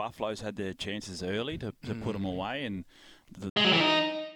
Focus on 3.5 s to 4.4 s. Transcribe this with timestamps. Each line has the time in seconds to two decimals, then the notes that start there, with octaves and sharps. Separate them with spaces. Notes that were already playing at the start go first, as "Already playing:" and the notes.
3.57 G#3
3.65 F#3
3.72 E3
3.80 D#4